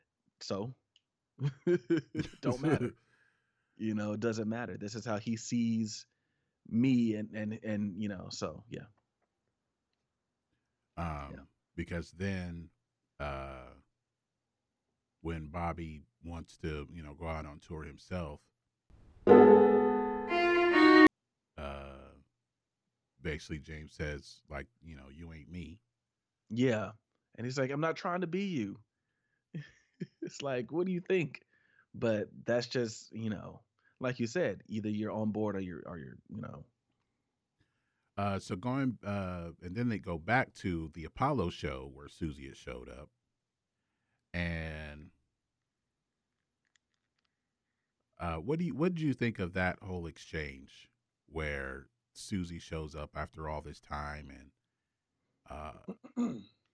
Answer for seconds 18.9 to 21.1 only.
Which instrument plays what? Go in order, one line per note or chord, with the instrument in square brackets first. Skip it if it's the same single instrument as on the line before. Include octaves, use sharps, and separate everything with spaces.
[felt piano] G#3 B3 A4
[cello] F4
D#4 F#4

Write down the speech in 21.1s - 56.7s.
uh, basically James says, like, you know, you ain't me. yeah. And he's like i'm not trying to be you. It's like what do you think? But that's just you know like you said either you're on board or you're or you're you know. Uh, so going, uh, and then they go back to the Apollo show where Susie has showed up, and Uh, what do you what did you think of that whole exchange where Susie shows up after all this time and uh,